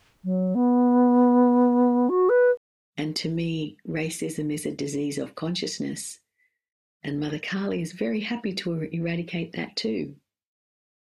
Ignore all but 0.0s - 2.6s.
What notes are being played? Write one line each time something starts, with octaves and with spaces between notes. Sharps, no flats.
F#3
B3
F#4
B4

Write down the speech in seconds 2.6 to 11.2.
And to me, racism is a disease of consciousness. And Mother Kali is very happy to eradicate that too.